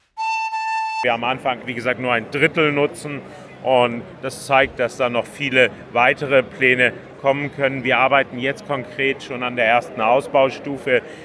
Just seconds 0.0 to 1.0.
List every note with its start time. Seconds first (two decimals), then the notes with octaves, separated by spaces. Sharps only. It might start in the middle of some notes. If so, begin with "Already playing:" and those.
0.18 A5
0.52 A5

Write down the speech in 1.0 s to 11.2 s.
wir am Anfang, wie gesagt, nur ein Drittel nutzen. Und das zeigt, dass da noch viele weitere Pläne kommen können. Wir arbeiten jetzt konkret schon an der ersten Ausbaustufe,